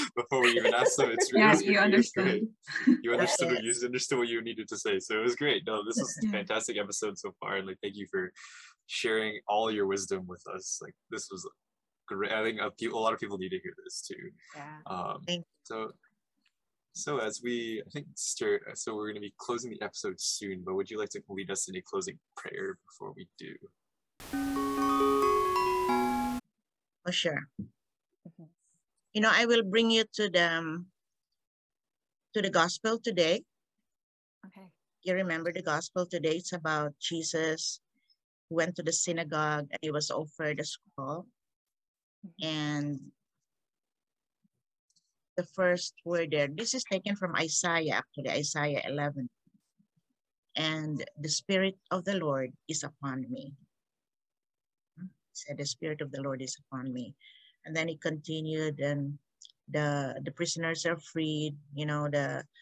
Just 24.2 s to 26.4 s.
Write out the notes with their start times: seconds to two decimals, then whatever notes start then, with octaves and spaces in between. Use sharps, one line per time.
24.33 C#4
24.56 G#4 C#6
24.77 C#4 C#6
24.89 D#6
25.00 G#4
25.22 F#4 C#6
25.45 F#4
25.56 B5
25.66 F#4
25.89 B3 G#5
26.11 B3